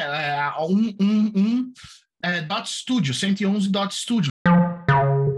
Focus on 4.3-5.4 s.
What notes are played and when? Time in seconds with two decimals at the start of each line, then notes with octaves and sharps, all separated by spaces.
4.46 F3
4.88 C#3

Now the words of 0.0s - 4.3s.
É, a 111 é, Dot Studio, 111 Dot Studio.